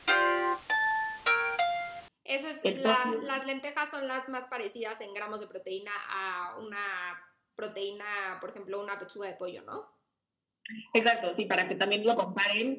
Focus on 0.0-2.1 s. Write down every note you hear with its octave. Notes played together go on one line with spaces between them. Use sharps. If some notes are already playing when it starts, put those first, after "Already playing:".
F4 G4 C5 D5
A5
A#4 C#5 G5 E6
F5